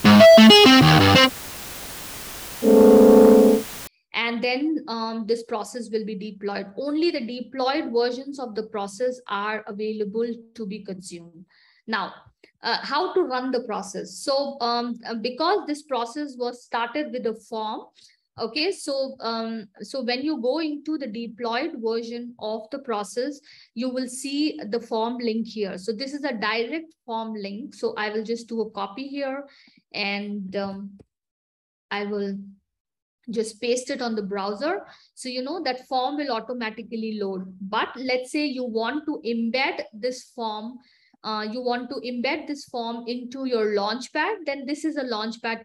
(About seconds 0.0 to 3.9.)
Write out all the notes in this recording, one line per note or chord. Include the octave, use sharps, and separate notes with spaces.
G#2
E5
A3
G#4
C4
D#2
G2
C4
G#3 A3 B3 C#4 A4 C5